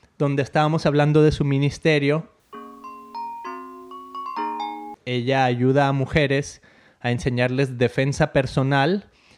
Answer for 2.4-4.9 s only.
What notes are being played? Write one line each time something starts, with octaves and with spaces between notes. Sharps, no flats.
A#3 C#4 G#4 C#6
C6
A#5
C4 F#4 C6
C#6
C#6
C6
A#3 D#4 G#4 A#5
G#5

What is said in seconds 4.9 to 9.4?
Ella ayuda a mujeres a enseñarles defensa personal,